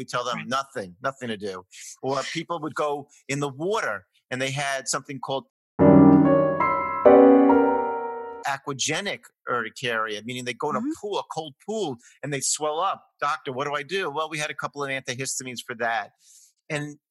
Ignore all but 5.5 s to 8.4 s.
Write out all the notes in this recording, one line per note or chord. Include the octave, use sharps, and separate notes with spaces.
F#2 D#3 F#3 G3 D4
C#5
B5 C6 E6 C7
B3 C#4 G4 B4 D5 F#5
A#4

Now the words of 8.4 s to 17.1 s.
aquagenic urticaria, meaning they go in mm-hmm. a pool, a cold pool, and they swell up. Doctor, what do I do? Well, we had a couple of antihistamines for that. And